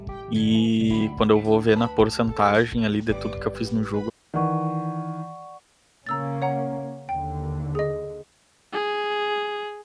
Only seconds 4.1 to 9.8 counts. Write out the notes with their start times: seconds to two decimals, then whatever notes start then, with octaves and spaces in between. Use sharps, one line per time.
4.34 D#3 E3 D5 F#5 C#6
6.07 C#3 A#3 C#4 A#5 E6 A6
6.42 C#5 F#5 A#5
7.09 D#2 D3 G5
7.75 G#4 D#5
8.73 G#4